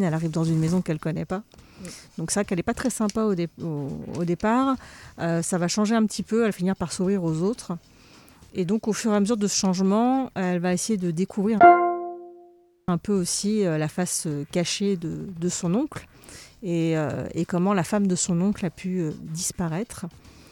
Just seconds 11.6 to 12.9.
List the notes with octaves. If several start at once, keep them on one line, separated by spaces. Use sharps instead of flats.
F4 F5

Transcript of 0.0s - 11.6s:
Elle arrive dans une maison qu'elle connaît pas. Donc, c'est vrai qu'elle n'est pas très sympa au, dé- au- au départ. Euh, ça va changer un petit peu. Elle va finir par sourire aux autres. Et donc, au fur et à mesure de ce changement, elle va essayer de découvrir